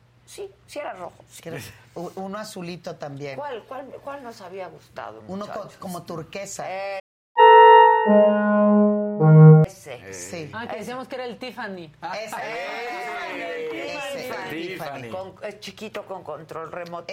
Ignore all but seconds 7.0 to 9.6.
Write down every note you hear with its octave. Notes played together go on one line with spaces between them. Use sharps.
A4 B4 A5 A#5
G#3
D#3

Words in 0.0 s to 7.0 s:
Sí, sí era rojo. sí. Uno azulito también. ¿Cuál, cuál, cuál nos había gustado, Uno co- como turquesa.